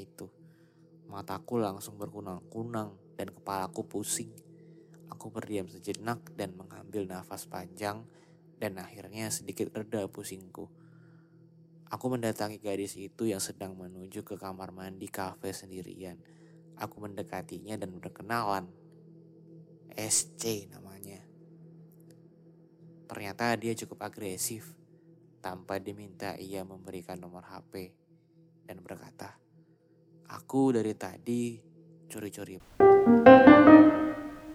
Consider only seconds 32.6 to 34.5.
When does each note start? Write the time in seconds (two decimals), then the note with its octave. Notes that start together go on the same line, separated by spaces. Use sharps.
32.80 G4
33.06 A#3
33.26 C4
33.47 D4
33.67 D#4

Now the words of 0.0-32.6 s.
itu. Mataku langsung berkunang-kunang dan kepalaku pusing. Aku berdiam sejenak dan mengambil nafas panjang dan akhirnya sedikit reda pusingku. Aku mendatangi gadis itu yang sedang menuju ke kamar mandi kafe sendirian. Aku mendekatinya dan berkenalan. SC namanya. Ternyata dia cukup agresif tanpa diminta ia memberikan nomor HP dan berkata, Aku dari tadi curi-curi